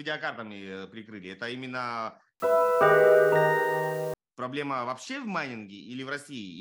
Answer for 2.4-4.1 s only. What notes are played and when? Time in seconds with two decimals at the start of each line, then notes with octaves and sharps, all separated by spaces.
2.42 B4 E5
2.81 D#3 G4 G#4 B4 D#5
3.32 D#3 A#5 A#6